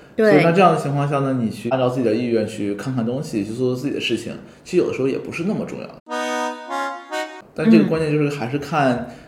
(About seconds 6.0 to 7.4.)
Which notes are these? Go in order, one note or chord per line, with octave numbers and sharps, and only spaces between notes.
B3 D#4
C#4 F4
D#4 F#4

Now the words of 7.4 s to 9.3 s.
但这个嗯关键就是还是看